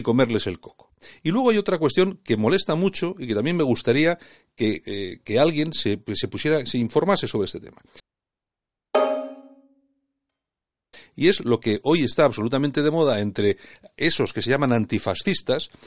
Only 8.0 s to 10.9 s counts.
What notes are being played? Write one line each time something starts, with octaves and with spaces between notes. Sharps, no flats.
C4 C#4 D#5